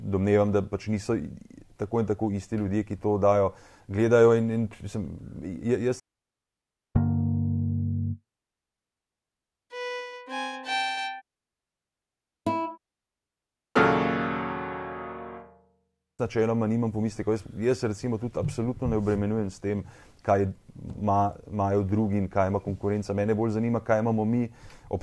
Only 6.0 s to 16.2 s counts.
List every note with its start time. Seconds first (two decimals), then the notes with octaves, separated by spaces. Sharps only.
6.95 G2 D3 A#3
9.72 B4
10.28 C4 G#5
10.65 G5 A5
12.46 E4
13.75 D#2 A#2 C#3 F#3 A4 F6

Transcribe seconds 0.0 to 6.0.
domnevam, da pač niso tako in tako isti ljudje, ki to oddajo, gledajo in, in mislim, jaz